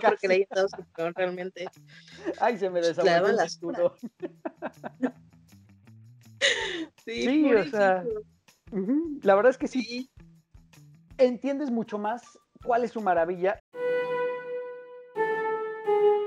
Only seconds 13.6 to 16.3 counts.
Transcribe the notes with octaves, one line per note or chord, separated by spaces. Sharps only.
B4
A4
G#4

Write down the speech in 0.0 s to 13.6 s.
creo que le haya dado su realmente. Ay, se me desabonó el cinturón. Sí, o sea, la verdad es que sí. Entiendes mucho más cuál es su maravilla